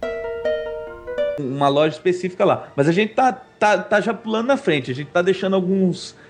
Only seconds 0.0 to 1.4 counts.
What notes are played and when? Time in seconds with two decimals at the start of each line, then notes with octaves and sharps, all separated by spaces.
0.02 A#4 E5
0.24 A#4
0.44 A#4 D#5
0.66 A#4
0.87 F4
1.07 B4
1.18 D5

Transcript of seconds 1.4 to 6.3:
uma loja específica lá. Mas a gente tá, tá, tá já pulando na frente, a gente tá deixando alguns,